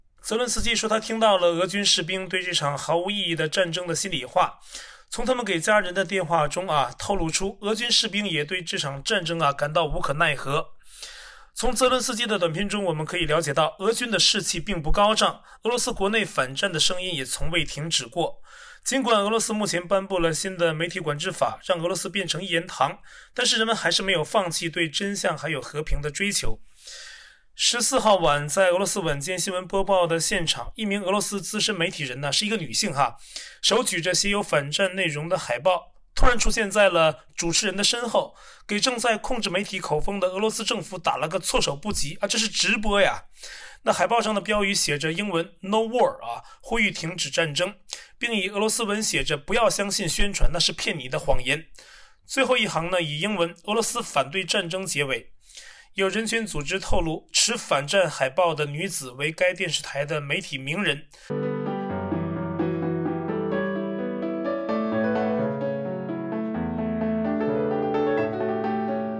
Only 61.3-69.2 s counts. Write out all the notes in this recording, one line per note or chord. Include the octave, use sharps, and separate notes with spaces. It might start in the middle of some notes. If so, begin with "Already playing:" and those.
Already playing: D3 G3 B3 A4
B3
G3 G4
F#2
E3
F#2
E3 F#4
E3 F#4
E3 G4
G3 A4
G3 C#5
E4
B3
E4
C#4 D5
A3 D5
A2 C#5
B4
A3 F#5
B4
C#3
C#4
F#3
E4
A3
E2
A3
A3
D4 G4
A4
C#3
B4
D4 G4
G4
D4 A4
C#5
A2 E5
F#4
A3
G4
A3 G4
C#4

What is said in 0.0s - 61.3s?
泽伦斯基说，他听到了俄军士兵对这场毫无意义的战争的心里话。从他们给家人的电话中啊，透露出俄军士兵也对这场战争啊感到无可奈何。从泽伦斯基的短片中，我们可以了解到，俄军的士气并不高涨，俄罗斯国内反战的声音也从未停止过。尽管俄罗斯目前颁布了新的媒体管制法，让俄罗斯变成一言堂，但是人们还是没有放弃对真相还有和平的追求。十四号晚，在俄罗斯晚间新闻播报的现场，一名俄罗斯资深媒体人呢，是一个女性哈，手举着写有反战内容的海报，突然出现在了主持人的身后，给正在控制媒体口风的俄罗斯政府打了个措手不及啊！这是直播呀。那海报上的标语写着英文 “No War” 啊，呼吁停止战争，并以俄罗斯文写着“不要相信宣传，那是骗你的谎言”。最后一行呢，以英文“俄罗斯反对战争”结尾。有人权组织透露，持反战海报的女子为该电视台的媒体名人，